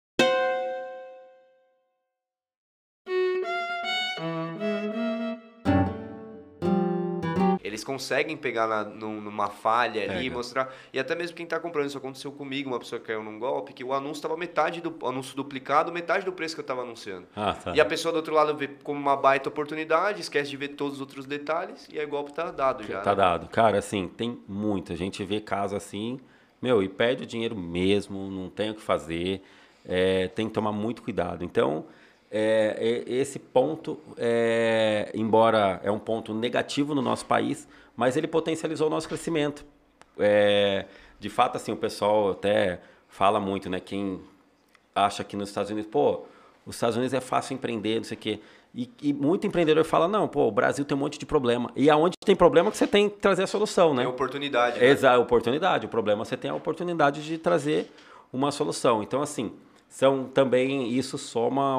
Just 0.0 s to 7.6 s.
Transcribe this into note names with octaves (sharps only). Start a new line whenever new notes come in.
C5 F#5
F#4
F5
F#5
E3
G#3 E5
A#3 E5
F#2 A2 C3 C#4 D4
A3
F3 G3
E3
F#3 G4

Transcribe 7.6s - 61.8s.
Eles conseguem pegar na, numa falha Pega. ali, mostrar. E até mesmo quem está comprando, isso aconteceu comigo, uma pessoa que caiu num golpe, que o anúncio estava metade do anúncio duplicado, metade do preço que eu estava anunciando. Ah, tá. E a pessoa do outro lado vê como uma baita oportunidade, esquece de ver todos os outros detalhes, e aí o golpe está dado já. Tá né? dado. Cara, assim, tem muito. A gente vê casos assim, meu, e perde o dinheiro mesmo, não tem o que fazer. É, tem que tomar muito cuidado. Então é, é, esse ponto, é, embora é um ponto negativo no nosso país, mas ele potencializou o nosso crescimento. É, de fato, assim, o pessoal até fala muito, né? Quem acha que nos Estados Unidos, pô, os Estados Unidos é fácil empreender, não sei o quê. E, e, muito empreendedor fala, não, pô, o Brasil tem um monte de problema. E aonde tem problema que você tem que trazer a solução, né? Tem oportunidade. Né? Exato, oportunidade. O problema é você tem a oportunidade de trazer uma solução. Então, assim, são também isso soma